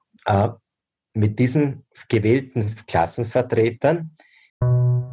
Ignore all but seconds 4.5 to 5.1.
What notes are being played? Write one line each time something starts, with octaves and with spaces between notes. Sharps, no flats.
B2